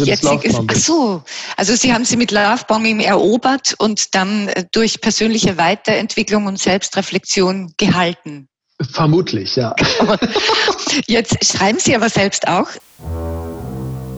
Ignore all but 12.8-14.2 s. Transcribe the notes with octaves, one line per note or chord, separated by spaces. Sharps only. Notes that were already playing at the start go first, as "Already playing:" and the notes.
E2
C2